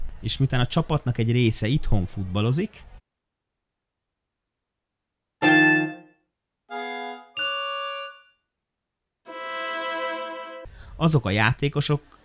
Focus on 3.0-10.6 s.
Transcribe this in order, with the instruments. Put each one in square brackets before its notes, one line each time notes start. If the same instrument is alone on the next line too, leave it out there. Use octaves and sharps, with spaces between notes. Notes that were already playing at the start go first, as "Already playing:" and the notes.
[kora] D#3 F3 F5 [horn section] A5
[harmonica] B3 G#4 F5
[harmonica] C#5 D6 [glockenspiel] F#6 F7
[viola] E4 C5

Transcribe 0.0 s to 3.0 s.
és miután a csapatnak egy része itthon futballozik,